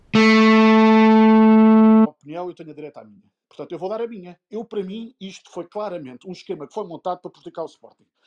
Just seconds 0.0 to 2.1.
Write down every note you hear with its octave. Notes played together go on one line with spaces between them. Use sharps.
A3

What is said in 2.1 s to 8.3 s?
opinião, eu tenho direito à minha. Portanto, eu vou dar a minha. Eu, para mim, isto foi claramente um esquema que foi montado para prejudicar o Sporting.